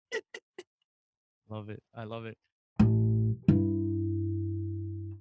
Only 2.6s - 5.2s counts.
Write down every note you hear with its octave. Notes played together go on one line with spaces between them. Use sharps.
A1
G2 E4